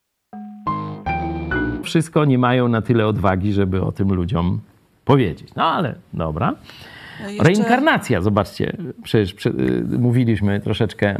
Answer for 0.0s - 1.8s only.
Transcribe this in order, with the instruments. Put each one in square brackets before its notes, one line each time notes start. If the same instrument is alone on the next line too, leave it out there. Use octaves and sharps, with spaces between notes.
[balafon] G#3
[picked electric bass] G#2 D#3 [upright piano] C6
[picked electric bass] D#2 F3 [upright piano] G5 D7
[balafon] E4
[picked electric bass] B1 A#2 [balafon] D4 D#4 F#4 [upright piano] F#6